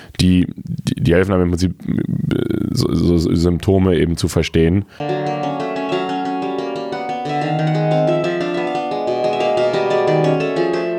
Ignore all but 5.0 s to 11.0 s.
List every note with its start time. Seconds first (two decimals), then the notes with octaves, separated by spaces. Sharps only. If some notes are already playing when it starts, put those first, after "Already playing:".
Already playing: D3 A#3
5.09 F#3
5.26 A#3
5.43 C#4
5.60 A3
5.76 C#4
5.89 F#3 E5 F5
6.09 C#4
6.25 C#4
6.42 G3
6.58 A#3
6.76 A#3
6.92 B3 F#5
7.09 B3
7.25 D3 E5
7.41 D#3 F5
7.59 D#3
7.67 F#5
7.75 G#3
7.91 C4 F5
8.07 F3 E5
8.24 F3 E5
8.40 D4 F5
8.54 B3 E5
8.67 F5
8.75 B3
8.91 G#3
9.07 B2
9.24 G#3
9.33 E5
9.40 A#3 F5
9.57 B2 F5
9.73 G3 D#5
9.90 G#3 D5
10.07 D#3 D5
10.24 C#4 C#5
10.40 A3 A4
10.56 F3 G#4
10.73 A3 C5